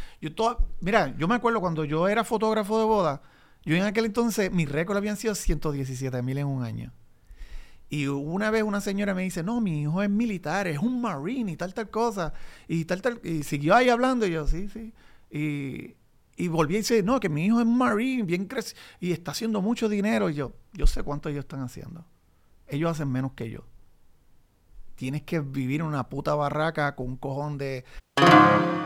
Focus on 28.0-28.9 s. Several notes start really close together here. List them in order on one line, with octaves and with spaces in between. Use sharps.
C#3 F3 E2 G#2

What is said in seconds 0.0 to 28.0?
Yo toda, mira, yo me acuerdo cuando yo era fotógrafo de boda, yo en aquel entonces, mis récords habían sido 117 mil en un año. Y una vez una señora me dice, no, mi hijo es militar, es un marine y tal, tal cosa. Y tal, tal. Y siguió ahí hablando y yo, sí, sí. Y, y volví y dice, no, que mi hijo es marine, bien crecido. Y está haciendo mucho dinero. Y yo, yo sé cuánto ellos están haciendo. Ellos hacen menos que yo. Tienes que vivir en una puta barraca con un cojón de,